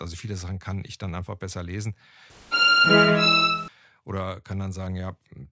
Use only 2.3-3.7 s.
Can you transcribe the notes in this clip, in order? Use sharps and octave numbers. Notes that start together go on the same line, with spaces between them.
F6
E3 G#3
E6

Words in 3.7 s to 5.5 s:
oder kann dann sagen, ja,